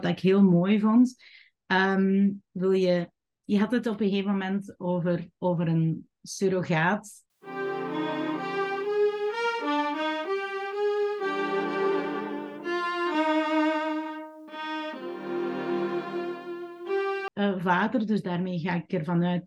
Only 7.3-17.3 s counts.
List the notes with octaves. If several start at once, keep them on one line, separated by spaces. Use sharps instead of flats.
D3 F3 C4 G4
D#4
G4
G#4
A#4
D4
D#4
G4
G#4
D3 F3 G#3 D4 G4
G4
F4
D#4
D#4
D#3 G3 C4 F4
G4